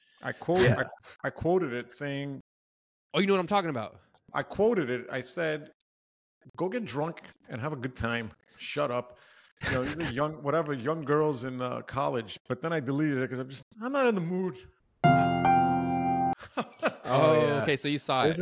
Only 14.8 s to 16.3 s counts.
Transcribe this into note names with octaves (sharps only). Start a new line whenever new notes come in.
F2 C3 F3 F5
G5